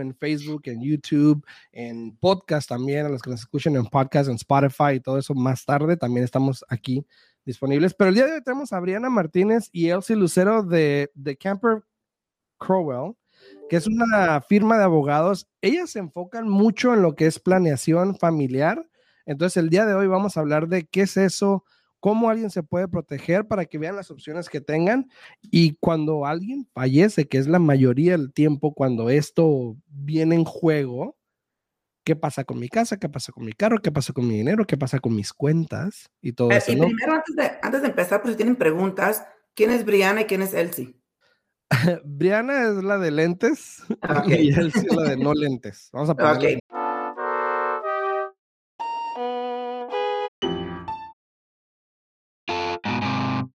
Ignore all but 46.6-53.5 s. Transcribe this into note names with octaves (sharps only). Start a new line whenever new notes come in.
B3 C#4 D4 F4 A4 A5
B3 F#4 A4 A#4 C5 D5
G4 D#5
A#5
B3
G#4 B4
A1 F2 G4 F#7
A5
F4 A4
G#2 B2
G#2 C3